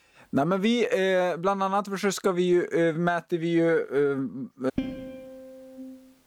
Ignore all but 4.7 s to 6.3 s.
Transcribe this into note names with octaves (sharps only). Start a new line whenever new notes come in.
C4